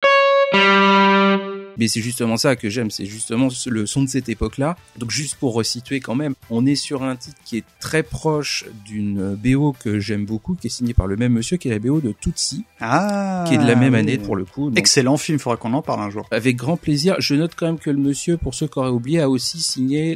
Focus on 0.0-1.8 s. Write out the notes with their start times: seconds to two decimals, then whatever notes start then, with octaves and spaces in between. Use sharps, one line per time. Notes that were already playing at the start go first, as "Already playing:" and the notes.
0.04 C#5
0.54 G3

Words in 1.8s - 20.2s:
Mais c'est justement ça que j'aime, c'est justement le son de cette époque-là. Donc juste pour resituer quand même, on est sur un titre qui est très proche d'une BO que j'aime beaucoup, qui est signée par le même monsieur, qui est la BO de Ah. qui est de la même année pour le coup. Donc, Excellent film, faudra qu'on en parle un jour. avec grand plaisir. Je note quand même que le monsieur, pour ceux qui auraient oublié, a aussi signé